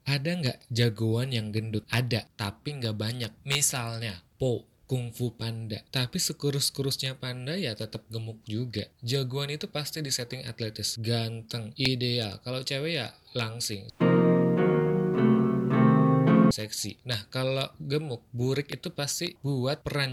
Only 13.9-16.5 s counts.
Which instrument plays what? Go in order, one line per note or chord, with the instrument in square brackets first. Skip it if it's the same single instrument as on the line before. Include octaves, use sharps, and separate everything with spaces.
[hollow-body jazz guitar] C3 F3 A#3 D#4
D#2 D#3 F#3 A#3
C#2 C3 F#3 A3
C3 D#3 A3 C4
C#3 F3 A3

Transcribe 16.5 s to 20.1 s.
seksi. Nah, kalau gemuk, burik itu pasti buat peran